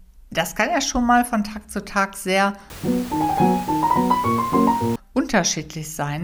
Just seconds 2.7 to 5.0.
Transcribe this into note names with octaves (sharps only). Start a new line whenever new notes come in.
F#3 B3
D#3 A5
G#5
G5
F#3 B3 G#5
D#3 A5
A#5
B5
F#3 B3 A#5
B5
A#2 C#6
C6
F#3 A#3 C#4 C6
A#5
A#2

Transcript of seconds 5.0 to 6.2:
unterschiedlich sein.